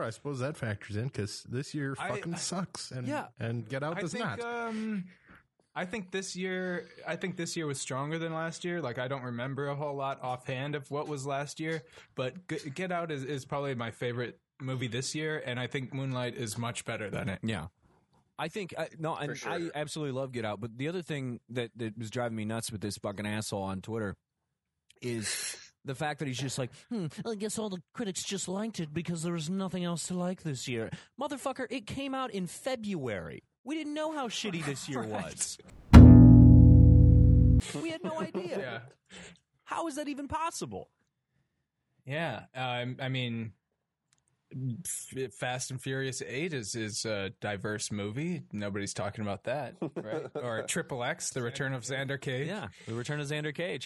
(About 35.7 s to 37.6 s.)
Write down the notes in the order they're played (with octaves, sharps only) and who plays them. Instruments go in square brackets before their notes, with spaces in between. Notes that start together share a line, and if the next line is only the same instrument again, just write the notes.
[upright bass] A#1 E2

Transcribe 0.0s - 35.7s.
I suppose that factors in because this year I- fucking sucks, and Yeah. and Get Out I does think not. um I think this year I think this year was stronger than last year. Like I don't remember a whole lot offhand of what was last year, but G- Get Out is, is probably my favorite movie this year and I think Moonlight is much better than it. Yeah. I think I, no, and sure. I absolutely love Get Out. But the other thing that, that was driving me nuts with this fucking asshole on Twitter is the fact that he's just like, hmm, I guess all the critics just liked it because there was nothing else to like this year. Motherfucker, it came out in February. We didn't know how shitty this year was.